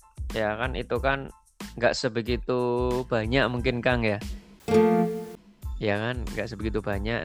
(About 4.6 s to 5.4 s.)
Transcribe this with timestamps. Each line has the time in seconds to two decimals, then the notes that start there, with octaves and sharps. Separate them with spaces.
4.68 A#3
4.71 A3
4.74 F3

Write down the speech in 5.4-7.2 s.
ya kan nggak sebegitu banyak.